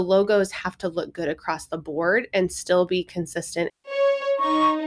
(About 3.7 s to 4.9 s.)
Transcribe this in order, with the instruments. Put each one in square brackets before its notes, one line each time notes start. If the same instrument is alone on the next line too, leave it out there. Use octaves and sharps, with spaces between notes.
[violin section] C#5
[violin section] D#4 [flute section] C#6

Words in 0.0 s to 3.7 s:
logos have to look good across the board and still be consistent